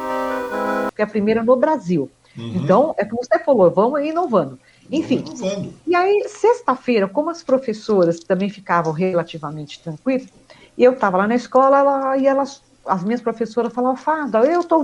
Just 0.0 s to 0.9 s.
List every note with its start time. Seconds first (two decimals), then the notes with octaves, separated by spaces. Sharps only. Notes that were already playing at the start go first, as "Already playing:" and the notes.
Already playing: C4 D#4 G4
0.09 D5
0.29 B4
0.51 G#3 C4 E4 B4
0.67 B4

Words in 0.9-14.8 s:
foi a primeira no Brasil. Uhum. Então, é como você falou, vamos inovando. Enfim. E aí, sexta-feira, como as professoras também ficavam relativamente tranquilas, eu estava lá na escola ela, e elas, as minhas professoras falavam, Fada, eu estou